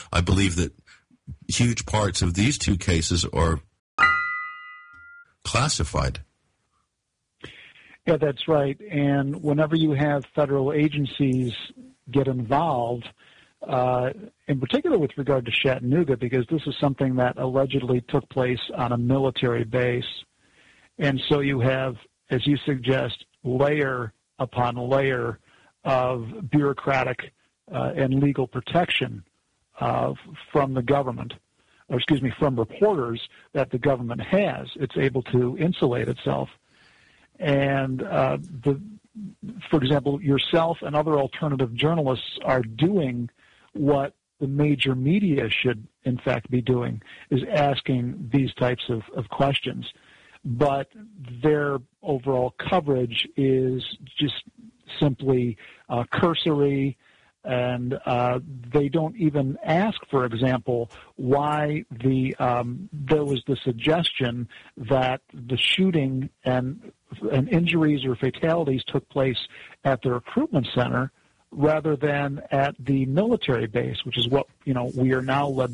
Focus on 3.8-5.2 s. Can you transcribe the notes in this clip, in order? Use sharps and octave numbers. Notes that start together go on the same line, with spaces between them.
D#6 F6 B6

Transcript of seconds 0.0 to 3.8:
I believe that huge parts of these two cases are